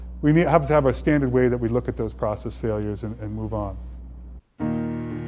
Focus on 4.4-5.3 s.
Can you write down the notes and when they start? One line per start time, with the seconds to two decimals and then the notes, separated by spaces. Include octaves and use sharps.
4.60 D#2 A#2 D#3 A#3 D#4
5.11 D#3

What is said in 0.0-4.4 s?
we need, have to have a standard way that we look at those process failures and, and move on.